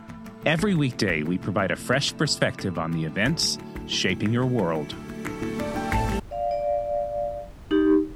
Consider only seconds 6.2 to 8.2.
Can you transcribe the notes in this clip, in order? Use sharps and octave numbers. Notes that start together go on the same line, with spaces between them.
D5 F5
D5 F5
D#4 G4